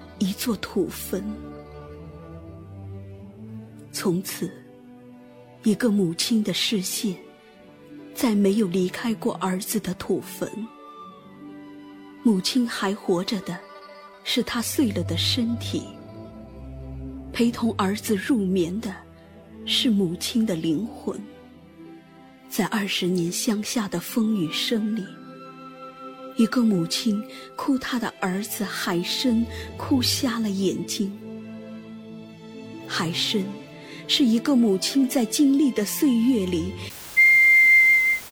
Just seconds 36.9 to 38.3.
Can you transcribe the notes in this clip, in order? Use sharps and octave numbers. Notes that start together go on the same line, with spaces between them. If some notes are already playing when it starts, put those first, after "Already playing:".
C7